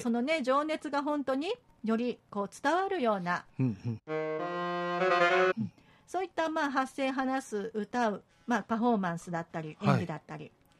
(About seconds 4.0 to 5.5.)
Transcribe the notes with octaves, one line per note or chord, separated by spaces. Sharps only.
D#3
F3
F#3
F3
F3
F#3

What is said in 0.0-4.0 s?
そのね、情熱が本当によりこう伝わるような、